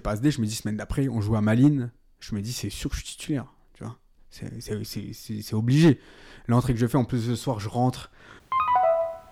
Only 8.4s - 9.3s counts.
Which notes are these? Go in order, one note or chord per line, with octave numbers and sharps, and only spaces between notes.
C6
D#6
B5
F#5
E5